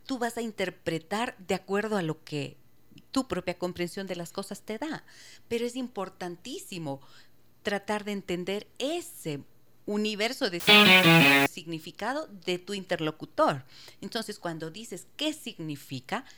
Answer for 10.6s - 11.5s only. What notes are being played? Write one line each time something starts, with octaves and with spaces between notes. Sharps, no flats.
G#3
F#3
E3
C#3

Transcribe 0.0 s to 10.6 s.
tú vas a interpretar de acuerdo a lo que tu propia comprensión de las cosas te da. Pero es importantísimo tratar de entender ese universo de